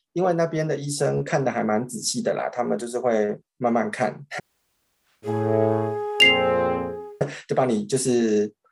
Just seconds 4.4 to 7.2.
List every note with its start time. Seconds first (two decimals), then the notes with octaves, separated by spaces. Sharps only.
5.24 A2 G#4
6.20 F2 A#2 C4 C7 F7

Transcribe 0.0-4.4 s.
因为那边的医生看得还蛮仔细的啦，他们就是会慢慢看，